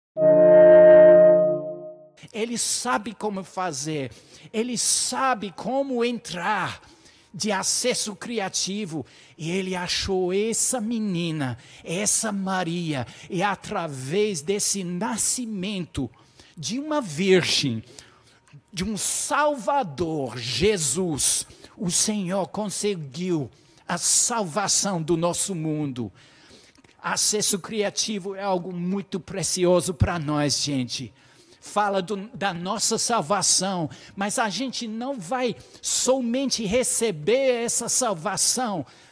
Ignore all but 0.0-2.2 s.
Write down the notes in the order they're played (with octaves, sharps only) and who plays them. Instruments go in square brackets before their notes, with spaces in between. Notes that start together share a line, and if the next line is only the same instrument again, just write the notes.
[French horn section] D3 F3 F4 D#5